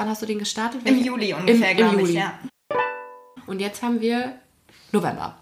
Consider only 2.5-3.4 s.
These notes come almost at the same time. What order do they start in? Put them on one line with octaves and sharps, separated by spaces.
D5 B4 A5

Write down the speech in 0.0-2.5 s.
Wann hast du den gestartet? Im Juli ungefähr, glaube ich, ja.